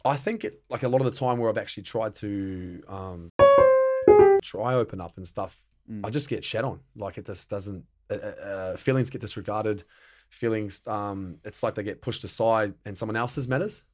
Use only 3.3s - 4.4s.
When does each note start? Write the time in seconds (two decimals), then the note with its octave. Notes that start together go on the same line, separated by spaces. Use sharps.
3.39 C#5
3.58 C5
4.08 G#4
4.19 G4